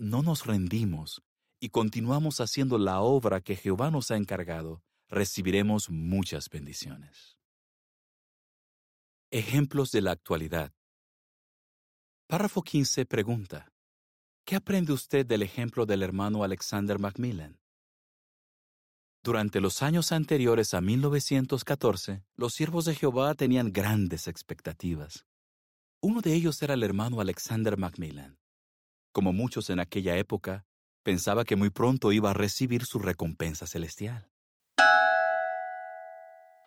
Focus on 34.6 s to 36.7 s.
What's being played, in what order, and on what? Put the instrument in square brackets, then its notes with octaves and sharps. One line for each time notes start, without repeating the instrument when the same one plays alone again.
[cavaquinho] E5 F#5 G#5